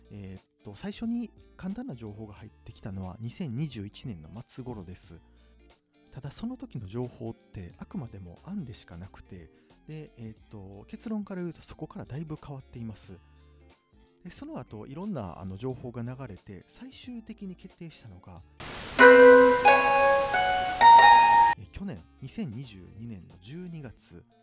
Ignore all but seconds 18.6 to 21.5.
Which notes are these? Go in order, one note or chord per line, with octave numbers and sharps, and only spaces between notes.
C4 B4 B5 G6
C#5 G#5
F#5
A#5
G#5 A#5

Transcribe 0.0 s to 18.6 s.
えっと、最初に簡単な情報が入ってきたのは2021年の末頃です。ただその時の情報ってあくまでも案でしかなくて、で、えっと、結論から言うとそこからだいぶ変わっています。でその後いろんなあの情報が流れて最終的に決定したのが、